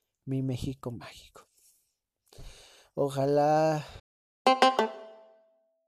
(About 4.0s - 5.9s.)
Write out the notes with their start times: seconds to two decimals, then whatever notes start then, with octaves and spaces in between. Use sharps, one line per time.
4.47 C4
4.62 C4
4.79 A3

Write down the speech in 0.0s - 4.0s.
mi México mágico. Ojalá